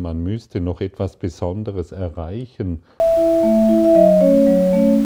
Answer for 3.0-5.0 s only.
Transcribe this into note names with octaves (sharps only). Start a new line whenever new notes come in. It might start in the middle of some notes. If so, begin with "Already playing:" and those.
Already playing: E5
E4
A3
E4
E5
F#3 D#5
A3 C#4 C#5
F#3
A3 C#4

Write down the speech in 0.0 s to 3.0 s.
man müsste noch etwas Besonderes erreichen,